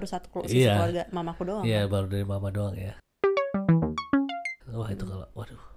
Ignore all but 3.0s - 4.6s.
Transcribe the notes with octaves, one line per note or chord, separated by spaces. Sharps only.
G4
C#5
G3
E3
D#2
C#6
C#4
F5
C7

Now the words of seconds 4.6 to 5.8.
Wah, itu kalau waduh.